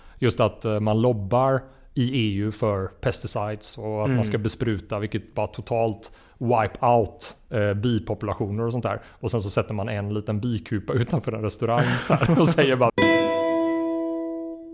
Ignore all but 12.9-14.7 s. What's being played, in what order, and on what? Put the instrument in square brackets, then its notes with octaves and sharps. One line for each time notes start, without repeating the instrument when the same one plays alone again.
[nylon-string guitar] E4 B4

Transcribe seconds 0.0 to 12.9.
Just att eh, man lobbar i EU för pesticides och att Mm. man ska bespruta vilket bara totalt wipe out eh, bipopulationer och sånt där. Och sen så sätter man en liten bikupa utanför en restaurang här, och säger bara